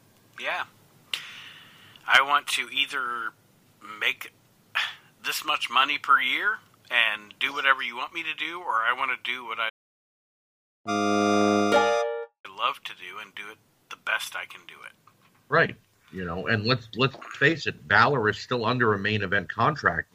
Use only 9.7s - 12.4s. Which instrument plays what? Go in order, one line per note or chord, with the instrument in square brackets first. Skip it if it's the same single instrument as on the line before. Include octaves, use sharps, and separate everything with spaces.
[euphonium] G#2 [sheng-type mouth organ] F5 D6 D#6
[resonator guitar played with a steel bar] A#4 D5 G#5